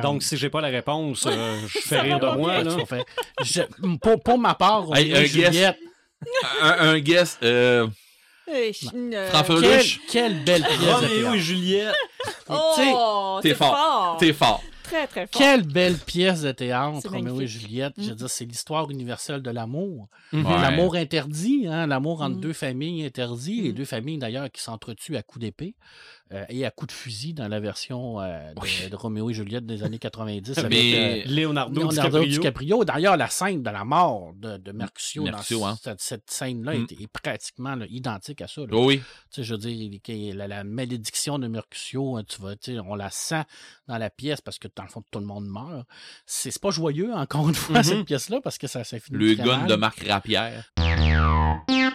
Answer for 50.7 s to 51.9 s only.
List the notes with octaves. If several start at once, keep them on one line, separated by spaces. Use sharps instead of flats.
E2
D#2
C4